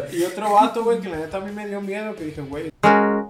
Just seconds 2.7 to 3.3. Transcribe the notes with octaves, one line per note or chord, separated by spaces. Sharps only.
G#3 C#4 F#4 A#4